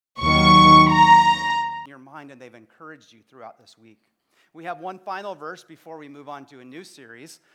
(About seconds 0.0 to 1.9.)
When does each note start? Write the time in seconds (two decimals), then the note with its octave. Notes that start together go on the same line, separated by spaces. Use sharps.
0.20 D#2 D#3 F#3 C#6
0.90 A#5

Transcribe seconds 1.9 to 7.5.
your mind and they've encouraged you throughout this week. We have one final verse before we move on to a new series,